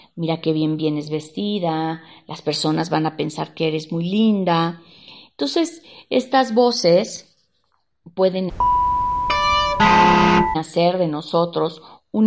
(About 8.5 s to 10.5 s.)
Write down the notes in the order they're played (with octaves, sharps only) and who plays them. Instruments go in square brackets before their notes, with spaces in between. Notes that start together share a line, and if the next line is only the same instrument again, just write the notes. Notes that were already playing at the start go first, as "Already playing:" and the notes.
[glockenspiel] B5
[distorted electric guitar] D5
[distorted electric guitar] F3 G#3 [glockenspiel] A5 B6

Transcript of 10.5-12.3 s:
hacer de nosotros un